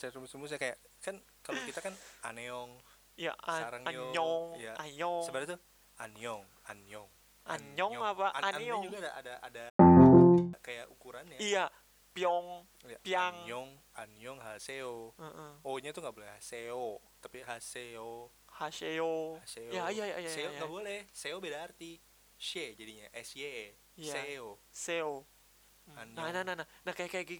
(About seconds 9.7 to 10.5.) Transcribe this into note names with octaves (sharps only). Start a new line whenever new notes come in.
F2
C3
F3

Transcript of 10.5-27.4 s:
kayak ukurannya iya, pyong, Ya, piang. anyong anyong haseo heeh, o nya tuh nggak boleh haseo tapi haseo haseo, haseo ya iya iya iya, seo iya. nggak boleh seo beda arti she jadinya sy Iya. seo seo. Hmm. Anyong. Nah, nah, nah, nah, nah kayak kayak